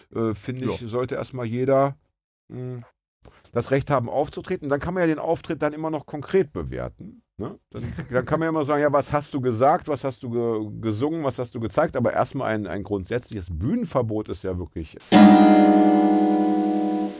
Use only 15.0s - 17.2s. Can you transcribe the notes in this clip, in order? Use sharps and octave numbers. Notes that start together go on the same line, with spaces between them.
G3 G#3 B3 D4 D#4 F4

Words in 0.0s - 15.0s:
äh, finde ich, sollte erstmal jeder mh, das Recht haben aufzutreten. Dann kann man ja den Auftritt dann immer noch konkret bewerten. Ne? Dann, dann kann man ja immer sagen, ja, was hast du gesagt, was hast du ge gesungen, was hast du gezeigt, aber erstmal ein, ein grundsätzliches Bühnenverbot ist ja wirklich